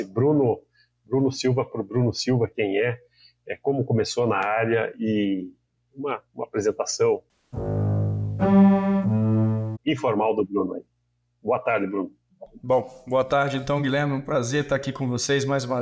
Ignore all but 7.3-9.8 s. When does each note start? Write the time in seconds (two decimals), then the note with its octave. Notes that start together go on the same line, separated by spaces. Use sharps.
7.54 G#1
8.39 G3
9.06 A2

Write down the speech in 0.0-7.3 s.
Bruno, Bruno Silva para Bruno Silva, quem é, é, como começou na área e uma, uma apresentação